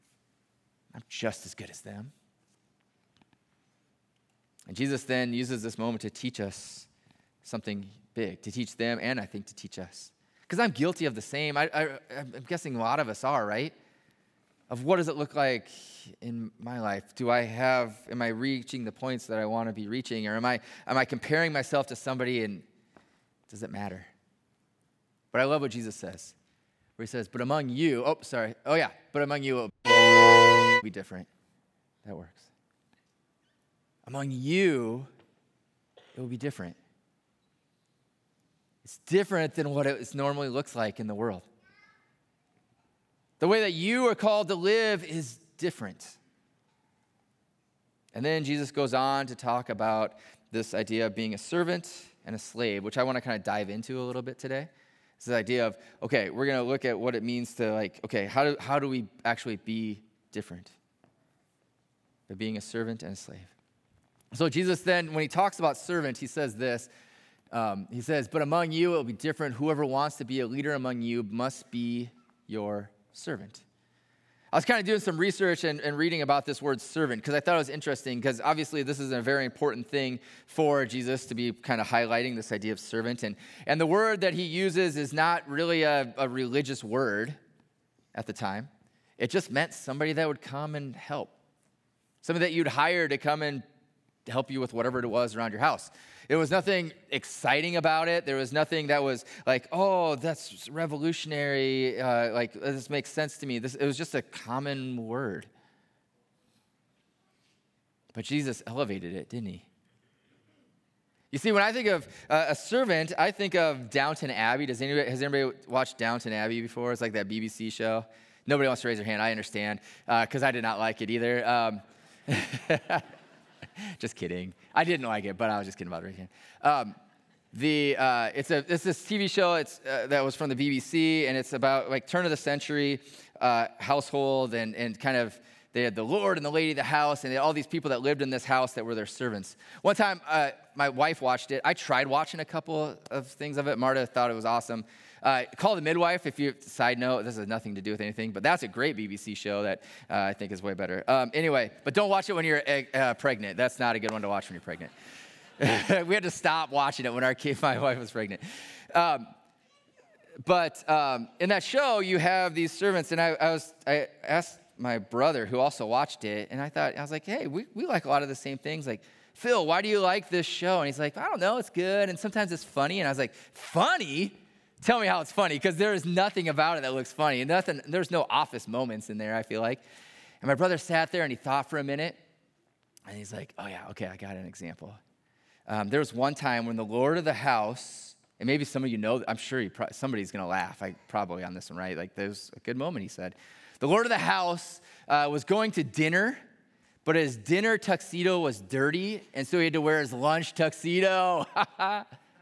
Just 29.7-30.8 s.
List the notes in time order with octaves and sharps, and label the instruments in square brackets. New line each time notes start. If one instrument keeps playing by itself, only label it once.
[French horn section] A#2 [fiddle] B4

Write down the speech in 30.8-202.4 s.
be different. That works. Among you, it will be different. It's different than what it normally looks like in the world. The way that you are called to live is different. And then Jesus goes on to talk about this idea of being a servant and a slave, which I want to kind of dive into a little bit today. It's this idea of, okay, we're going to look at what it means to, like, okay, how do, how do we actually be different? By being a servant and a slave. So Jesus then, when he talks about servant, he says this. Um, he says, But among you it will be different. Whoever wants to be a leader among you must be your servant. I was kind of doing some research and, and reading about this word servant because I thought it was interesting because obviously this is a very important thing for Jesus to be kind of highlighting this idea of servant. And, and the word that he uses is not really a, a religious word at the time, it just meant somebody that would come and help, somebody that you'd hire to come and help you with whatever it was around your house. There was nothing exciting about it. There was nothing that was like, oh, that's revolutionary. Uh, like, this makes sense to me. This, it was just a common word. But Jesus elevated it, didn't he? You see, when I think of uh, a servant, I think of Downton Abbey. Does anybody, has anybody watched Downton Abbey before? It's like that BBC show. Nobody wants to raise their hand. I understand, because uh, I did not like it either. Um, just kidding. I didn't like it, but I was just kidding about raising um, the uh, it's a it's this TV show. It's uh, that was from the BBC, and it's about like turn of the century uh, household and and kind of they had the Lord and the lady of the house, and they had all these people that lived in this house that were their servants. One time, uh, my wife watched it. I tried watching a couple of things of it. Marta thought it was awesome. Uh, Call the Midwife, if you, side note, this has nothing to do with anything, but that's a great BBC show that uh, I think is way better. Um, anyway, but don't watch it when you're uh, pregnant. That's not a good one to watch when you're pregnant. we had to stop watching it when our kid, my wife was pregnant. Um, but um, in that show, you have these servants, and I, I was I asked my brother who also watched it, and I thought, I was like, hey, we, we like a lot of the same things. Like, Phil, why do you like this show? And he's like, I don't know, it's good, and sometimes it's funny. And I was like, funny? Tell me how it's funny, because there is nothing about it that looks funny. And nothing, there's no office moments in there, I feel like. And my brother sat there and he thought for a minute, and he's like, oh yeah, okay, I got an example. Um, there was one time when the Lord of the house, and maybe some of you know, I'm sure pro- somebody's going to laugh, I, probably on this one, right? Like, there's a good moment, he said. The Lord of the house uh, was going to dinner, but his dinner tuxedo was dirty, and so he had to wear his lunch tuxedo.